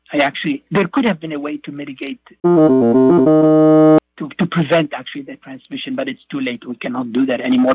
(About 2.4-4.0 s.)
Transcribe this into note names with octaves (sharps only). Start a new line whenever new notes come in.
F3
D#3
C3
A#2
C3
F3
C3
D#3
D#3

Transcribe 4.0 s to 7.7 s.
to, to prevent actually the transmission, but it's too late. We cannot do that anymore.